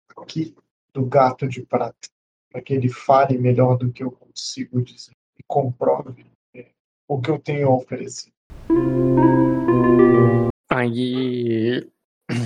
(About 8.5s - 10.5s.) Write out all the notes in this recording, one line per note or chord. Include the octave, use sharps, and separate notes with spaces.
E4
C3 F4
D#4
E4
B2 F4
F4
G4
A#2 G4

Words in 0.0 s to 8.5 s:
aqui do gato de prata, para que ele fale melhor do que eu consigo dizer e comprove é, o que eu tenho a oferecer.